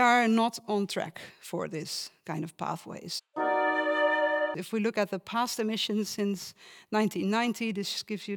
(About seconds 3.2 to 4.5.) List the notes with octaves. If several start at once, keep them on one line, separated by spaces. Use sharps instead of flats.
D#4 F#4 A#4 D5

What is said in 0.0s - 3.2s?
are not on track for this kind of pathways.